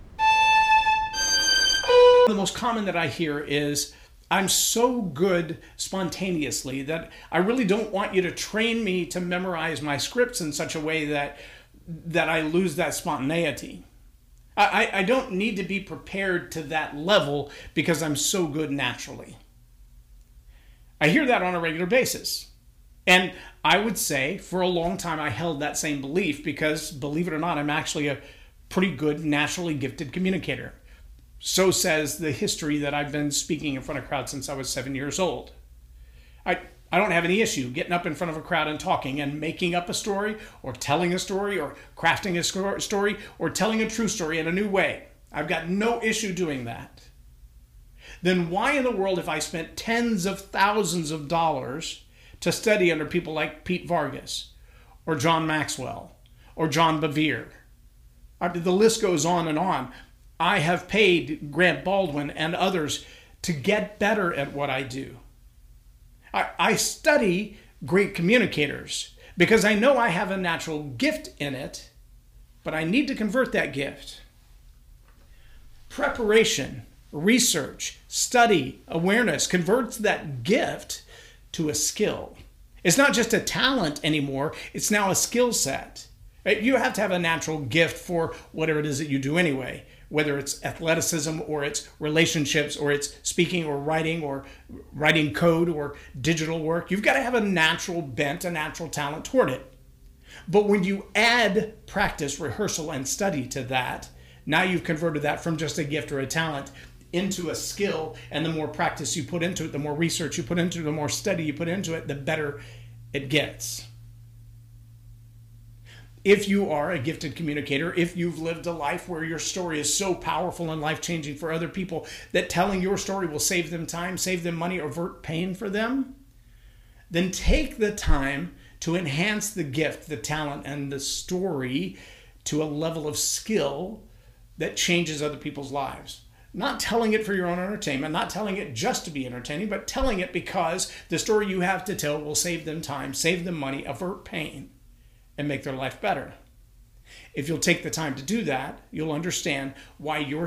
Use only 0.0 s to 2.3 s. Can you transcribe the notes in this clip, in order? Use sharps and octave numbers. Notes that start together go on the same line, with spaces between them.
A5
G6
B4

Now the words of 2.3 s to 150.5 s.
of the most common that I hear is I'm so good spontaneously that I really don't want you to train me to memorize my scripts in such a way that that I lose that spontaneity. I, I don't need to be prepared to that level because I'm so good naturally. I hear that on a regular basis. And I would say for a long time I held that same belief because, believe it or not, I'm actually a pretty good, naturally gifted communicator. So says the history that I've been speaking in front of crowds since I was seven years old. I, I don't have any issue getting up in front of a crowd and talking and making up a story or telling a story or crafting a story or telling a true story in a new way. I've got no issue doing that. Then why in the world have I spent tens of thousands of dollars to study under people like Pete Vargas or John Maxwell or John Bevere? The list goes on and on. I have paid Grant Baldwin and others to get better at what I do. I, study great communicators because I know I have a natural gift in it, but I need to convert that gift. Preparation, research, study, awareness converts that gift to a skill. It's not just a talent anymore, it's now a skill set. You have to have a natural gift for whatever it is that you do anyway, whether it's athleticism or it's relationships or it's speaking or writing or writing code or digital work. You've got to have a natural bent, a natural talent toward it. But when you add practice, rehearsal, and study to that, now you've converted that from just a gift or a talent into a skill. And the more practice you put into it, the more research you put into it, the more study you put into it, the better it gets if you are a gifted communicator, if you've lived a life where your story is so powerful and life changing for other people that telling your story will save them time, save them money, avert pain for them, then take the time to enhance the gift, the talent, and the story to a level of skill that changes other people's lives. Not telling it for your own entertainment, not telling it just to be entertaining, but telling it because the story you have to tell will save them time, save them money, avert pain and make their life better. If you'll take the time to do that, you'll understand why your